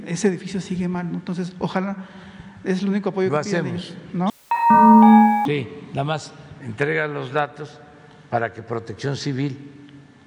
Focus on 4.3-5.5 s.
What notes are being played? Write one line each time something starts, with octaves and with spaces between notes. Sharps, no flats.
A#5
A3
G#5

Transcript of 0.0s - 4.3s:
ese edificio sigue mal, entonces ojalá es el único apoyo que piden ellos. ¿no?